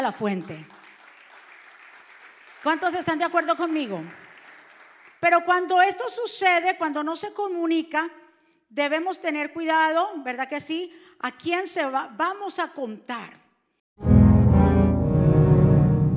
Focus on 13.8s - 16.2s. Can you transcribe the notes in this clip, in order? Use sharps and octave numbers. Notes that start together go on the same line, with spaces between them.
B1 E2 G#2 B2 G#3
A#1 E2 A#2 C#3 G3
F1 A#1 D3 D#3 F#3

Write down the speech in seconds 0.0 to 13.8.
la fuente. ¿Cuántos están de acuerdo conmigo? Pero cuando esto sucede, cuando no se comunica, debemos tener cuidado, ¿verdad que sí? ¿A quién se va? Vamos a contar.